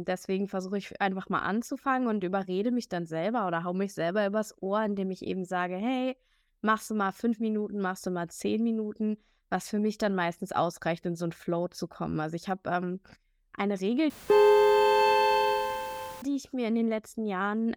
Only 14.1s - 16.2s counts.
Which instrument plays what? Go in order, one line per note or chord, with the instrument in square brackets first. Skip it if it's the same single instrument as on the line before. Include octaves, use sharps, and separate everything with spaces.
[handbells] G#4 [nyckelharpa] C5 A5